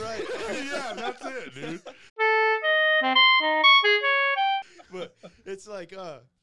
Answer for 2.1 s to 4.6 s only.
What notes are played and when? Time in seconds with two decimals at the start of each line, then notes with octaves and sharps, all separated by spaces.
2.19 A4
2.63 D#5
3.02 C4
3.15 C6
3.41 D#4
3.63 C#6
3.84 G#4
4.03 C#5
4.36 G5